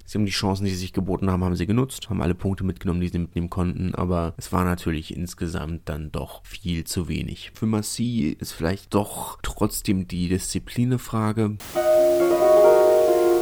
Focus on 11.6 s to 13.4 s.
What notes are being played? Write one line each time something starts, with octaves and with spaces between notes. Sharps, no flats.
F4 D#5 F#5
C#4
F3 C#5 F5
B4 D#5
G#3 F#4
G#4
G#3 F#4 A#4
F4
F4